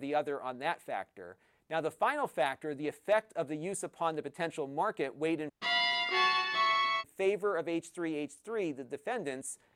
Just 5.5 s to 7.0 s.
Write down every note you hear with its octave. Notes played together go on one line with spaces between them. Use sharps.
F5 B5
F#4 A5
E5 C#6